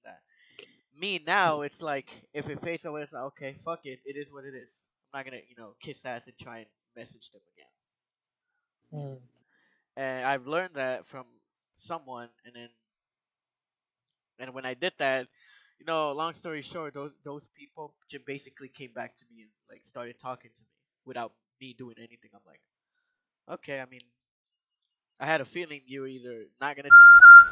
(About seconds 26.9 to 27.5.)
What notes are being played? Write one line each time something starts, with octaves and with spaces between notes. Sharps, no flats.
F6
F#6
F6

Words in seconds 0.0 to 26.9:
and that. Me now, it's like if it fades away, it's like okay, fuck it, it is what it is. I'm not gonna you know kiss ass and try and message them again. Mm. And I've learned that from someone, and then and when I did that, you know, long story short, those those people just basically came back to me and like started talking to me without me doing anything. I'm like, okay, I mean, I had a feeling you were either not gonna